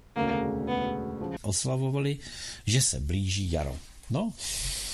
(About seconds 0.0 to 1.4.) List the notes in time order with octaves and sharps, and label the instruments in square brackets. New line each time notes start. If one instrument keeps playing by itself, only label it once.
[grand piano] E1 D2 C#3 [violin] A#3
[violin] B3
[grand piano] C#3 F3